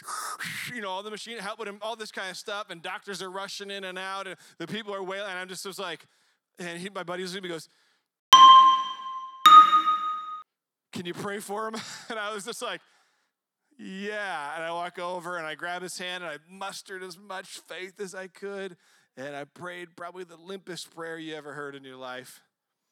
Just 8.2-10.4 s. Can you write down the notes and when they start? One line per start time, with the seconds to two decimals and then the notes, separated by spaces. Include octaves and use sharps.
8.33 C6
9.46 D#6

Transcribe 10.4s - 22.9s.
can you pray for him and I was just like yeah. And I walk over and I grab his hand and I mustered as much faith as I could. And I prayed probably the limpest prayer you ever heard in your life.